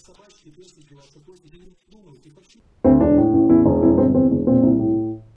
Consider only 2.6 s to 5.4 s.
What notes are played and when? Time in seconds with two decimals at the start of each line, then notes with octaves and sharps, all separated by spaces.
2.84 D2 C4
3.01 E1 D4
3.18 A2
3.33 A1
3.49 E2 E4
3.66 E1
3.82 F2 E4
3.98 G1 C4
4.14 E2 C4
4.31 E1
4.47 A#2 C4
4.63 C2
4.79 A2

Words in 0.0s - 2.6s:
собачки, песики, лошадки не думают, их вообще